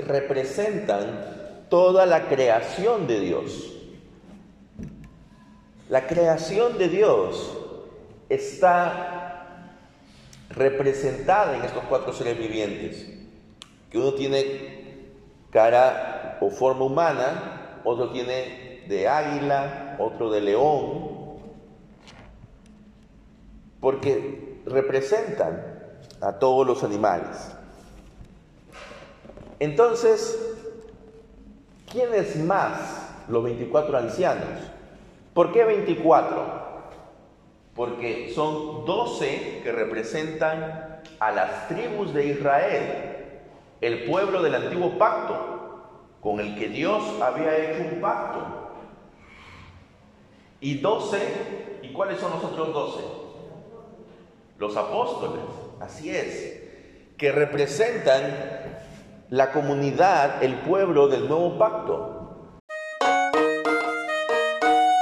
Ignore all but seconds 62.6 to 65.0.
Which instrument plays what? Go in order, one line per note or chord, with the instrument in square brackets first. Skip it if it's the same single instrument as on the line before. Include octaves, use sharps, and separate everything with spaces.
[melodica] D#5
[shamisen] C#4 [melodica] F#5
[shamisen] D#3 [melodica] D#5
[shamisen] D#3 [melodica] F5
[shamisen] D#3
[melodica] F5
D#5
[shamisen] A#3 [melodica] D#5
[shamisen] D#3 [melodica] F#5